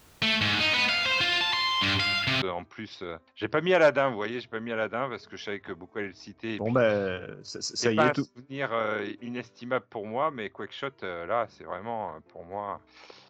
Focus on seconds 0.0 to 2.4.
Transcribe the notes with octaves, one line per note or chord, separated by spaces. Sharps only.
A3
G#2
D#4
B3
F5
C5
F4
A5
C6
G2
F5
C3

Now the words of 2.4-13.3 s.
En plus, euh, j'ai pas mis Aladdin, vous voyez, j'ai pas mis Aladdin parce que je savais que beaucoup allaient le et Bon, ben, ça, ça- y pas est, un tout. souvenir euh, inestimable pour moi, mais Quackshot, euh, là, c'est vraiment euh, pour moi.